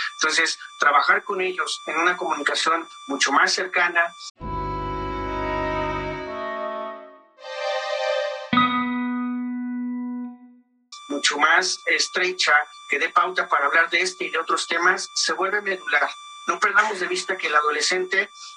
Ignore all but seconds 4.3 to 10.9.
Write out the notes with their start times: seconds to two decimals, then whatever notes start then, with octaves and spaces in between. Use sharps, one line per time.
4.41 G1 D2 G#2 C#4 E4 F#4 B4
5.29 D#4
6.27 A3 D#5
7.36 C5 D5 D#5 G5 A5
8.53 B3 D#6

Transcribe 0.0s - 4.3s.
Entonces, trabajar con ellos en una comunicación mucho más cercana,